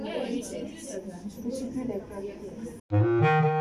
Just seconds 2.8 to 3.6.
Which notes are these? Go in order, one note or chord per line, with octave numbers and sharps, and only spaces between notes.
G#2
A#2
D#3
D#3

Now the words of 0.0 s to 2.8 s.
We should do the graphics.